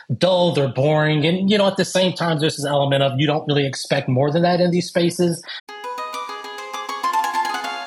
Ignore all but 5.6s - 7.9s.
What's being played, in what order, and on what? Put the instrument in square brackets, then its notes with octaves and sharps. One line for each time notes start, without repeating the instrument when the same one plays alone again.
[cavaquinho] G#4
B4
D#5
B4 D6
G#4
G#4
C5
G#4 D6
G#4 C#6
F4 C6
A5
F4 G#5
F4 A5
G#5
G#4 F#5
C#5 F5